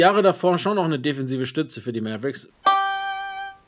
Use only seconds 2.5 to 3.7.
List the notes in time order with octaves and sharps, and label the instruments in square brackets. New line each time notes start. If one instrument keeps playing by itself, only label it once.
[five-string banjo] G4 [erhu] G5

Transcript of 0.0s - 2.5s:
Jahre davor schon noch eine defensive Stütze für die Mavericks.